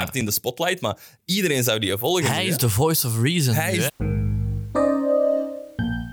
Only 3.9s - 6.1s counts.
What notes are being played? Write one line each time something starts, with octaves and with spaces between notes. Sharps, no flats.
A#1 G#2 D#3
C#4 D#4 C5 D5 D#5
A#1 G6